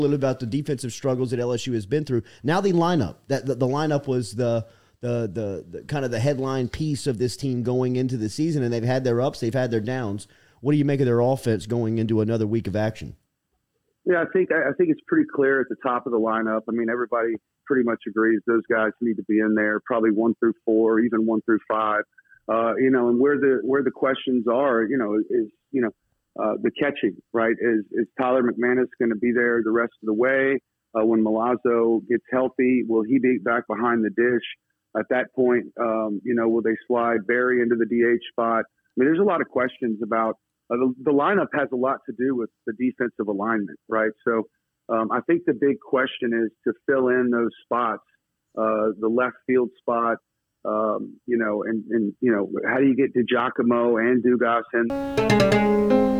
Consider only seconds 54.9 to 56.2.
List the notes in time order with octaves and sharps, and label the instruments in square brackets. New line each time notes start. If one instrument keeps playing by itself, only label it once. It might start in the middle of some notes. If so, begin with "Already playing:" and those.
Already playing: [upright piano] C#4
[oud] A3
G#3
G3
G#3
[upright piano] C4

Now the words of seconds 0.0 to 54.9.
a little bit about the defensive struggles that LSU has been through. Now the lineup, that the, the lineup was the the, the the kind of the headline piece of this team going into the season, and they've had their ups, they've had their downs. What do you make of their offense going into another week of action? Yeah, I think I think it's pretty clear at the top of the lineup. I mean, everybody pretty much agrees those guys need to be in there, probably one through four, even one through five. Uh, you know, and where the where the questions are, you know, is you know uh, the catching, right? Is is Tyler McManus going to be there the rest of the way? Uh, when Milazzo gets healthy, will he be back behind the dish? At that point, um, you know, will they slide Barry into the DH spot? I mean, there's a lot of questions about uh, the, the, lineup has a lot to do with the defensive alignment, right? So um, I think the big question is to fill in those spots, uh, the left field spot, um, you know, and, and, you know, how do you get DiGiacomo and Dugas in